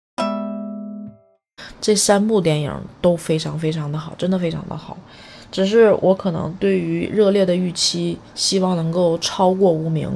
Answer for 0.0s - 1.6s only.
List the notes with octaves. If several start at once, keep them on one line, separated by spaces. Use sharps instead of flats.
G3 G#3 B3 E5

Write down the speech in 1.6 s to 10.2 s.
这三部电影都非常非常的好，真的非常的好。只是我可能对于热烈的预期，希望能够超过无名。